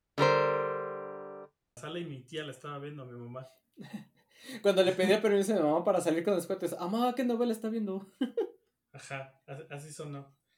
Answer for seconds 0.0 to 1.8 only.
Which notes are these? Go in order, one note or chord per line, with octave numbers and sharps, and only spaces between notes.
D3 G3 A#4 C5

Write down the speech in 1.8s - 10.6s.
sala y mi tía la estaba viendo a mi mamá. Cuando le pedía permiso a mi mamá para salir con descuentos, mamá, ¿qué novela está viendo? Ajá, así sonó.